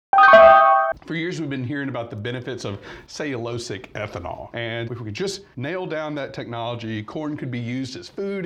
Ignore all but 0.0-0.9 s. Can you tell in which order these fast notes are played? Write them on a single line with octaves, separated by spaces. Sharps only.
G5 D#6 G6 C#6 E5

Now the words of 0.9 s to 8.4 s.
For years, we've been hearing about the benefits of cellulosic ethanol. And if we could just nail down that technology, corn could be used as food